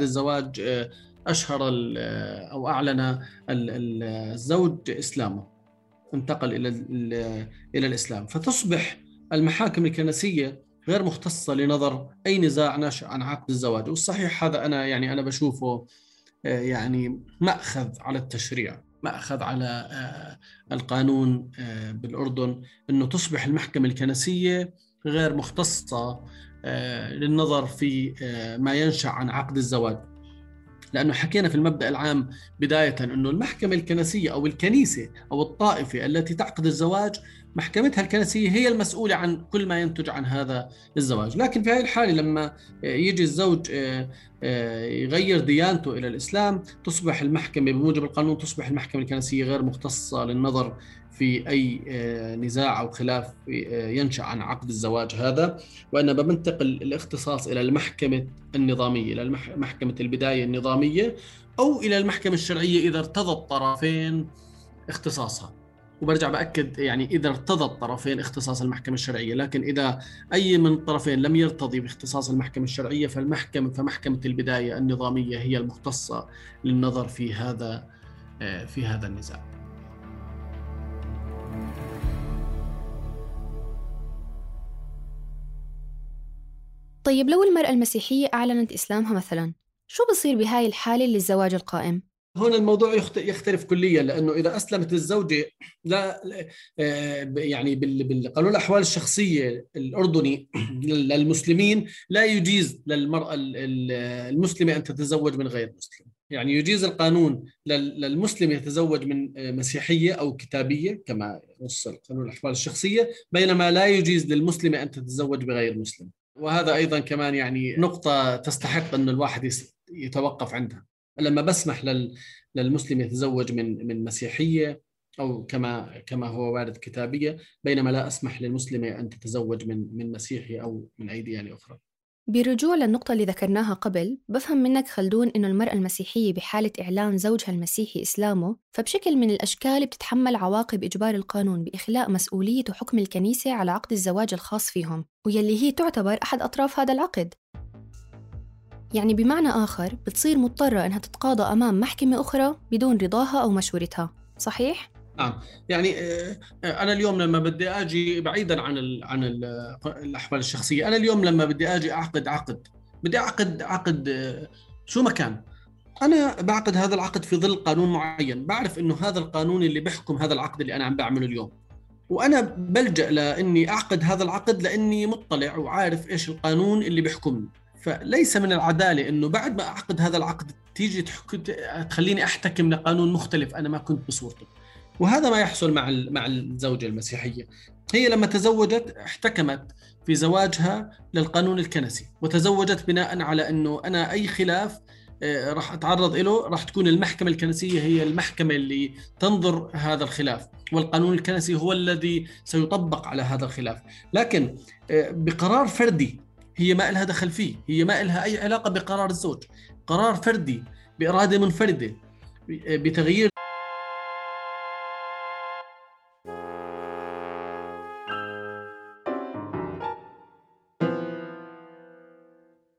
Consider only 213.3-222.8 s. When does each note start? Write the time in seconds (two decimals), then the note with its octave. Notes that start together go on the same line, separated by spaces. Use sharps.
213.37 C5 F5 G#5 A5 C6
216.25 F2 G#4
218.07 G#2 E6 G6 F7
219.06 C4 C#4 E4 F#4 G4 D5
219.34 G#2 D3
219.53 F1 C2 F#2 D3 E3
219.80 A#4 G#5 A5
220.80 E3 F3 B3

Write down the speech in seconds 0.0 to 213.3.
الزواج أشهر أو أعلن الزوج إسلامه انتقل إلى إلى الإسلام. فتصبح المحاكم الكنسية غير مختصة لنظر أي نزاع ناشئ عن عقد الزواج. والصحيح هذا أنا يعني أنا بشوفه يعني مأخذ على التشريع. مأخذ على آه، القانون آه، بالأردن أنه تصبح المحكمة الكنسية غير مختصة آه، للنظر في ما ينشأ عن عقد الزواج. لأنه حكينا في المبدأ العام بداية أنه المحكمة الكنسية أو الكنيسة أو الطائفة التي تعقد الزواج محكمتها الكنسية هي المسؤولة عن كل ما ينتج عن هذا الزواج. لكن في هذه الحالة لما يجي الزوج آه، آه، يغير ديانته إلى الإسلام تصبح المحكمة بموجب القانون تصبح المحكمة الكنسية غير مختصة للنظر في أي آه، نزاع أو خلاف ينشأ عن عقد الزواج هذا وإنما بنتقل الاختصاص إلى المحكمة النظامية إلى محكمة البداية النظامية أو إلى المحكمة الشرعية إذا ارتضى الطرفين اختصاصها وبرجع بأكد يعني إذا ارتضى الطرفين اختصاص المحكمة الشرعية، لكن إذا أي من الطرفين لم يرتضي باختصاص المحكمة الشرعية فالمحكمة فمحكمة البداية النظامية هي المختصة للنظر في هذا آه، في هذا النزاع. طيب لو المرأة المسيحية أعلنت إسلامها مثلا شو بصير بهاي الحالة للزواج القائم؟ هون الموضوع يختلف كليا لأنه إذا أسلمت الزوجة لا آه، يعني بالقانون الأحوال الشخصية الأردني للمسلمين لا يجيز للمرأة المسلمة أن تتزوج من غير مسلم يعني يجيز القانون للمسلم يتزوج من آه، مسيحية أو كتابية كما نص قانون الأحوال الشخصية بينما لا يجيز للمسلمة أن تتزوج بغير مسلم وهذا أيضا كمان يعني نقطة تستحق أن الواحد يتوقف عندها لما بسمح لل للمسلم يتزوج من من مسيحية أو كما كما هو وارد كتابية بينما لا أسمح للمسلمه أن تتزوج من من مسيحي أو من اي ديانه أخرى. برجوع للنقطة اللي ذكرناها قبل بفهم منك خلدون إنه المرأة المسيحية بحالة إعلان زوجها المسيحي إسلامه فبشكل من الأشكال بتتحمل عواقب إجبار القانون بإخلاء مسؤولية وحكم الكنيسة على عقد الزواج الخاص فيهم ويلي هي تعتبر أحد أطراف هذا العقد يعني بمعنى آخر بتصير مضطرة إنها تتقاضى أمام محكمة أخرى بدون رضاها أو مشورتها صحيح؟ نعم يعني آه، أنا اليوم لما بدي آجي بعيدا عن ال عن ال الأحوال الشخصية أنا اليوم لما بدي آجي أعقد عقد بدي أعقد عقد آه، شو ما كان. أنا بعقد هذا العقد في ظل قانون معين بعرف إنه هذا القانون اللي بيحكم هذا العقد اللي أنا عم بعمله اليوم. وأنا بلجأ لإني أعقد هذا العقد لإني مطلع وعارف إيش القانون اللي بيحكمني. فليس من العدالة إنه بعد ما أعقد هذا العقد تيجي تخليني أحتكم لقانون مختلف أنا ما كنت بصورته. وهذا ما يحصل مع مع الزوجة المسيحية. هي لما تزوجت احتكمت في زواجها للقانون الكنسي وتزوجت بناء على إنه أنا أي خلاف آه، راح أتعرض له راح تكون المحكمة الكنسية هي المحكمة اللي تنظر هذا الخلاف والقانون الكنسي هو الذي سيطبق على هذا الخلاف. لكن آه، بقرار فردي هي ما لها دخل فيه هي ما لها أي علاقة بقرار الزوج. قرار فردي بإرادة منفردة بتغيير